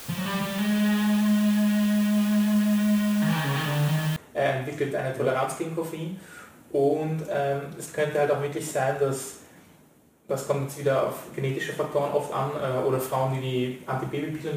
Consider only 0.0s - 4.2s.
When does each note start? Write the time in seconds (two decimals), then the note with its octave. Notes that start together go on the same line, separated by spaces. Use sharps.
0.09 F3
0.18 F#3
0.25 G3
0.41 G3
0.58 G#3
3.22 D#3
3.28 E3
3.36 D#3
3.44 C#3
3.56 D#3
3.65 D3
3.88 D#3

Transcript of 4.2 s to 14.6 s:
entwickelt eine Toleranz gegen Koffein und ähm, es könnte halt auch wirklich sein, dass das kommt jetzt wieder auf genetische Faktoren oft an äh, oder Frauen, die die Antibabypillen